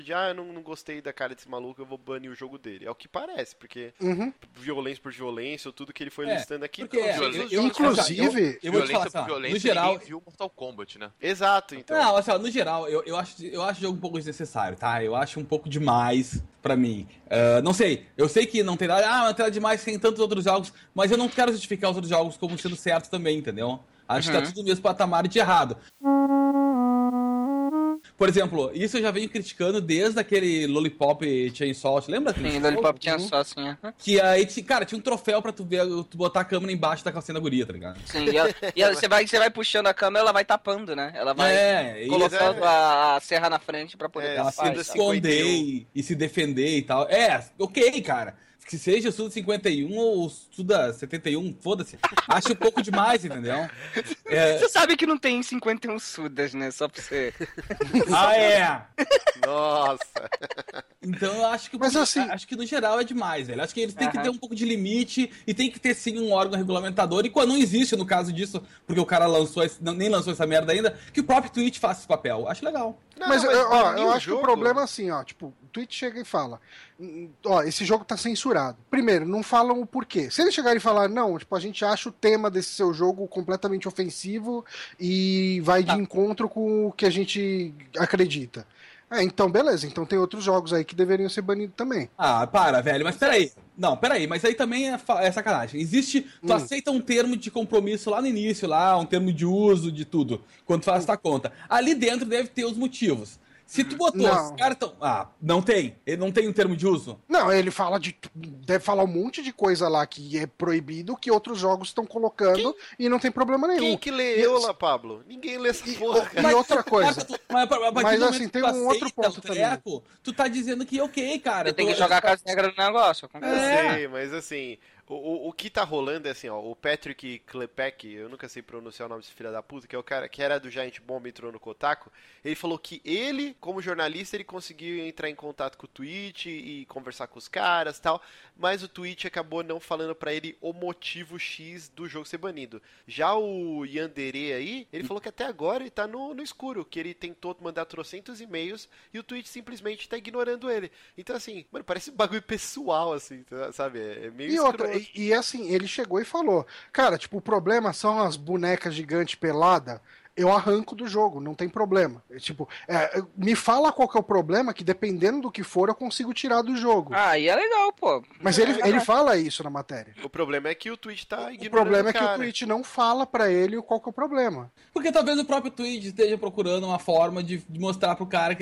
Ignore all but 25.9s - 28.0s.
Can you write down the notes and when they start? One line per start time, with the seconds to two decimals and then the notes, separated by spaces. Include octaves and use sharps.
26.03 C#4
26.27 C#4
26.52 C#4
26.75 B3
27.11 B3
27.46 C#4
27.71 D#4